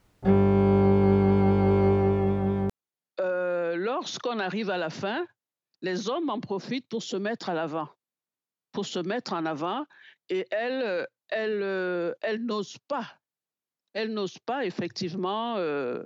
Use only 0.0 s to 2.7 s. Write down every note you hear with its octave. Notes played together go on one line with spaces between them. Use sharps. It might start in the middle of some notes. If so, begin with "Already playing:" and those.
G1 G3